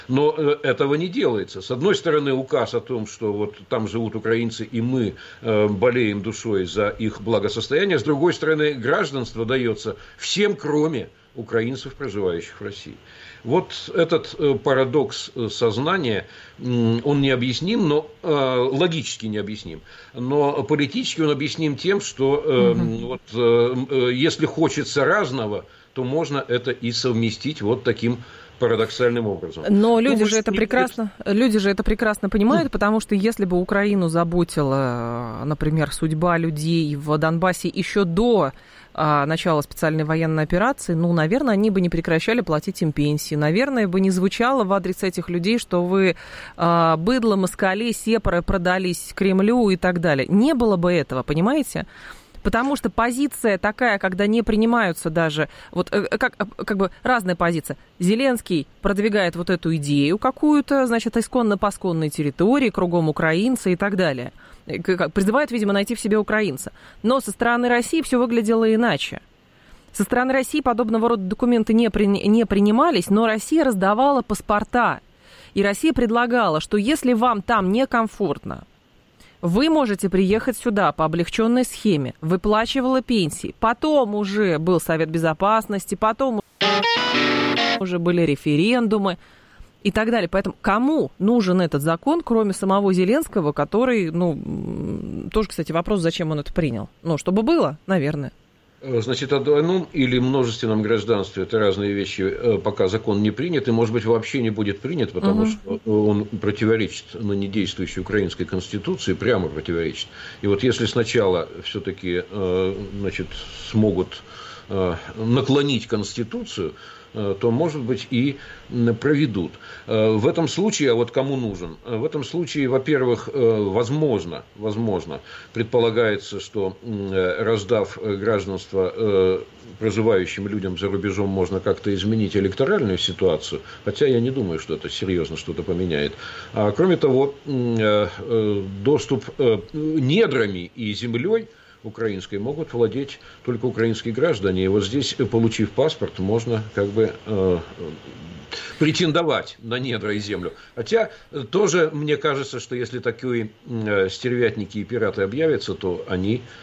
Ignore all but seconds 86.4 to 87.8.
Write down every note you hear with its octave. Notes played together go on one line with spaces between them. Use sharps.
G3 G#4
A#4
D#2 B4
B2 D3
A#3 C#4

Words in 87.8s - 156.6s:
уже были референдумы и так далее. Поэтому кому нужен этот закон, кроме самого Зеленского, который, ну, тоже, кстати, вопрос, зачем он это принял? Ну, чтобы было, наверное. Э, значит, о двойном или множественном гражданстве– это разные вещи, э, пока закон не принят, и, может быть, вообще не будет принят, потому угу. что он противоречит на недействующей украинской конституции, прямо противоречит. И вот если сначала все-таки э, значит, смогут наклонить конституцию, Э, то, может быть, и проведут. Э, в этом случае, а вот кому нужен? Э, в этом случае, во-первых, возможно, возможно, предполагается, что раздав гражданство проживающим людям за рубежом можно как-то изменить электоральную ситуацию, хотя я не думаю, что это серьезно что-то поменяет. А кроме того, доступ недрами и землей– украинской могут владеть только украинские граждане. И вот здесь, получив паспорт, можно как бы э, претендовать на недра и землю. Хотя э, тоже мне кажется, что если такие э, стервятники и пираты объявятся, то они